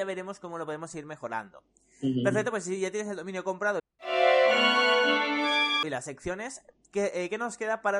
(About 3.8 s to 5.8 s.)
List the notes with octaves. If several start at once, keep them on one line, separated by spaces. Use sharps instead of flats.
F#4 C5 D5 E5 F5
A3 B3 C#6 F6 F#6
D4 A4
D6 G#6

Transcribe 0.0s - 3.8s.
veremos cómo lo podemos ir mejorando. Uh -huh. Perfecto, pues si ya tienes el dominio comprado